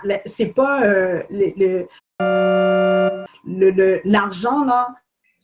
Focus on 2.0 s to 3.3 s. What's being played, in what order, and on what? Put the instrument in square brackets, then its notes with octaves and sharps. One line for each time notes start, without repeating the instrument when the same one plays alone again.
[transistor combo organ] F#3 D5 F5